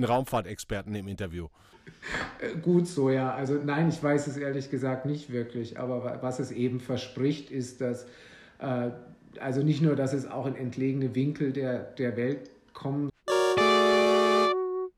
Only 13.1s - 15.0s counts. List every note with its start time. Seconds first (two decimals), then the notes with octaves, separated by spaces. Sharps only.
13.28 F#4 A#4 C#5 D5
13.58 A3 G#4 D5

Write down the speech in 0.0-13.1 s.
Raumfahrtexperten im Interview. Äh, gut so, ja. Also nein, ich weiß es ehrlich gesagt nicht wirklich. Aber was es eben verspricht, ist, dass äh, also nicht nur, dass es auch in entlegene Winkel der, der Welt kommen